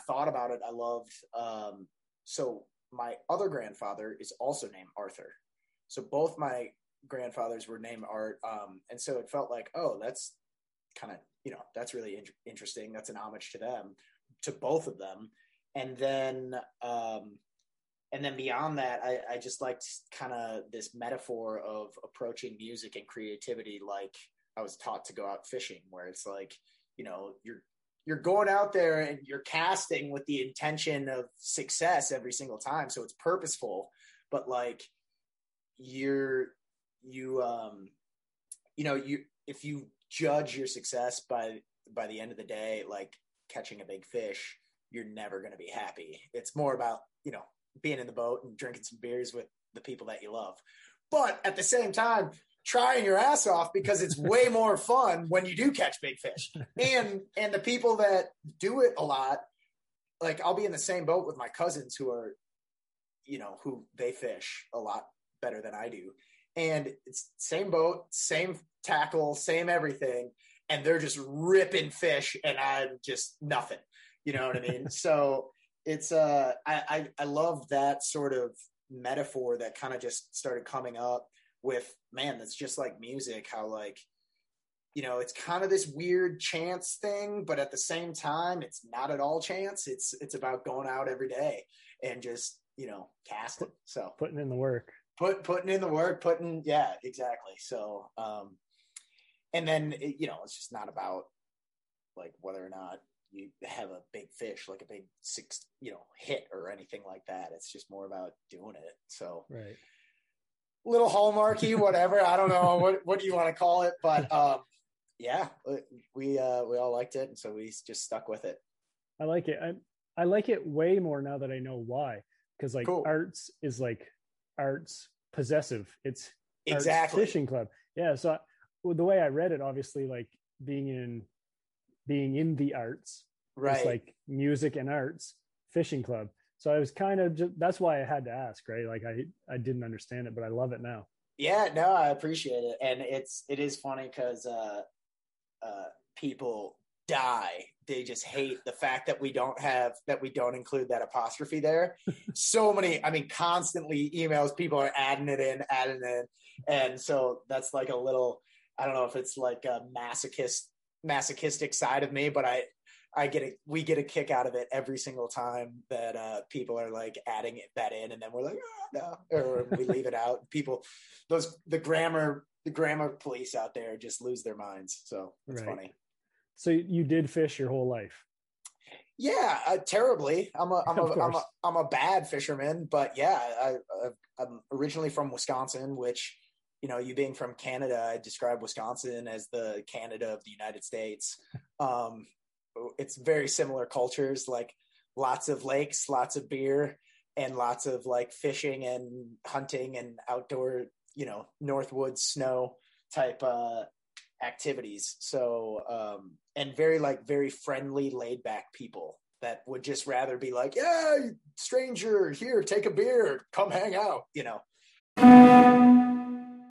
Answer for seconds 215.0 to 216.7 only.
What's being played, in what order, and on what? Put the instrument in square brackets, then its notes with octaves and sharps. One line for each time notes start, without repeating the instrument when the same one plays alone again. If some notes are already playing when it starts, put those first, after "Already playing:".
[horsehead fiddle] B3